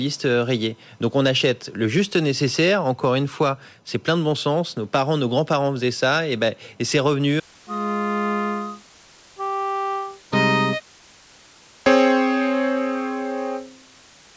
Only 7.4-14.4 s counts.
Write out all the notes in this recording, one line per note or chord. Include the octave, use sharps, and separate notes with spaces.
G#3 F4 D#6
G4
C3 G3 G#3 D#4 D#5
C4 G#4 C5 C#5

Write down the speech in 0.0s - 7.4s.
liste euh, rayée. Donc on achète le juste nécessaire. Encore une fois, c'est plein de bon sens. Nos parents, nos grands-parents faisaient ça, et ben, et c'est revenu.